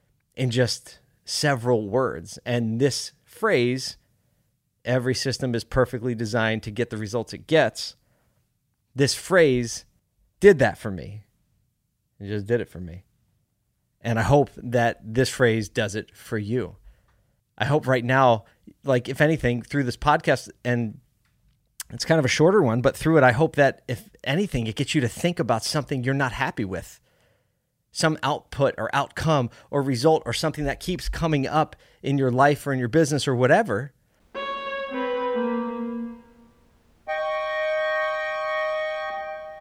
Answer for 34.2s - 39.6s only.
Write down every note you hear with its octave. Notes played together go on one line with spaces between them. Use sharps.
C#5
C4 B4
A#3
D#5 G5 C#6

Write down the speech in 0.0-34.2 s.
in just several words. And this phrase, every system is perfectly designed to get the results it gets. This phrase did that for me. It just did it for me. And I hope that this phrase does it for you. I hope right now, like if anything, through this podcast, and it's kind of a shorter one, but through it, I hope that if anything, it gets you to think about something you're not happy with, some output or outcome or result or something that keeps coming up in your life or in your business or whatever